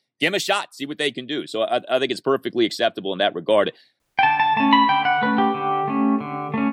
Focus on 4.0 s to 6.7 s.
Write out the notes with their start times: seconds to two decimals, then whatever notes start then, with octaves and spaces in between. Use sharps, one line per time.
4.19 G5
4.23 D3 A5
4.40 A5
4.56 A3 C#4 A5
4.73 B5
4.89 D3 G5
5.05 F#5
5.22 A3 C#4 B4
5.38 G4
5.54 D3
5.88 A3 C#4
6.20 D3
6.54 A3 C#4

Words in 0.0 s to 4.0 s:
Give him a shot, see what they can do. So I, I think it's perfectly acceptable in that regard.